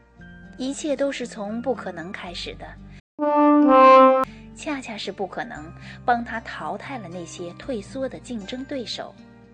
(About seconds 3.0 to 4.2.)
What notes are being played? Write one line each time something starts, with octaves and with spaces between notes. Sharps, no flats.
D4
C4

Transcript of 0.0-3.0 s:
一切都是从不可能开始的，